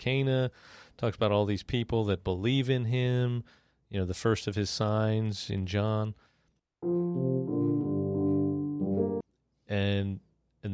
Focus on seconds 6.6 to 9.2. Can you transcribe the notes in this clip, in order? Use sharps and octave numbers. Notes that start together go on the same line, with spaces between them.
F3
C3
A#2 D3
G2 D3
D3
G2 G3
A#3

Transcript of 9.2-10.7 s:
And and